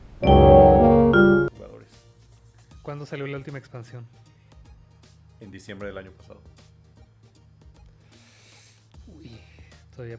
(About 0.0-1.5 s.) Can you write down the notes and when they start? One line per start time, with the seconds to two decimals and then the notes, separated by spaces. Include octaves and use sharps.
0.24 C#2 F#2 B2 D#3 F#3 C#5 D5 G5
0.79 C#3 A#3
1.13 G3 F4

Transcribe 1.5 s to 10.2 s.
jugadores. ¿Cuándo salió la última expansión? En diciembre del año pasado. Uy, todavía